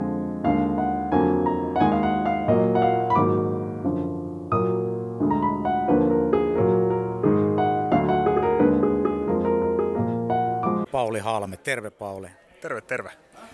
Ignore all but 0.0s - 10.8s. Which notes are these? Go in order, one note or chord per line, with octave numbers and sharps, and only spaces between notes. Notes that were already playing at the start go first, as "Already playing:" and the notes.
Already playing: F2 D3 F3 G#3 G#5
D#2 D3 G#3 F5
F#5
F2 D3 F#3 A#3 G#5
A#5
F#5
D#2 D#3 G#3 G#5
F5
F#5
F5
A#2 F#3 A#3 D#5
F#5
F5
B5
G#2 D#3 F#3 A#3 D6
F#2 D3 F3
A#2 F#3 A#3 D#6
D2 D3 G#3
A#5
B5
F#5
D#2 D3 F3 A#3 B4
A#4
G#4
A#2 F#3 A#3 A#4
A#4
G#2 D#3 G#3 G#4
F#5
D2 D3 F#3 F5
F#5
G#4
G#4
A#4
D#2 D3 G#3 B4
G#4
G#4
F2 F3 G#3 A#4
A#4
A#4
G#4
A#2 F3 A#3 A#4
F#5
F3 G#3 D6